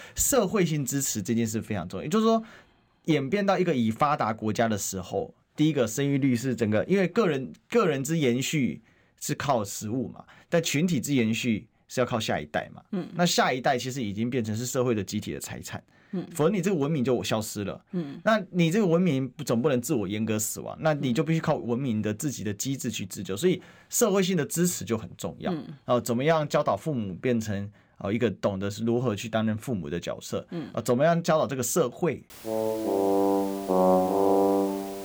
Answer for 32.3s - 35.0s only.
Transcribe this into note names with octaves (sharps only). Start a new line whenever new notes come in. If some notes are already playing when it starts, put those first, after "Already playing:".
A2
G2
F#2
G2